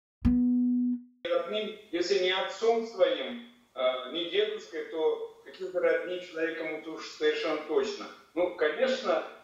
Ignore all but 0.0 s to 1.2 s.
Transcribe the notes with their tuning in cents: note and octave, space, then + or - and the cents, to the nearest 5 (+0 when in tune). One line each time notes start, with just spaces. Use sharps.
B3 -5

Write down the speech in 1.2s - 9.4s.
родным, если не отцом своим, э, не дедушкой, то каким-то родным человеком это уж совершенно точно. Ну, конечно,